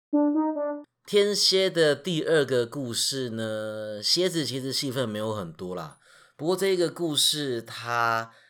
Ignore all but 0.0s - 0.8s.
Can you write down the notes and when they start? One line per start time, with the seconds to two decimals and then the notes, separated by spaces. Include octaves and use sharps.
0.13 D4
0.34 D#4
0.55 D4